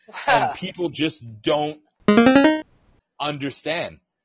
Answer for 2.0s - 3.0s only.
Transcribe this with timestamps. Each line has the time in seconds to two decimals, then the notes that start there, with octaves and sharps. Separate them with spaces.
2.08 G#3
2.17 A#3
2.26 C4
2.36 C#4
2.44 D#4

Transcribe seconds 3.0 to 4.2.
understand.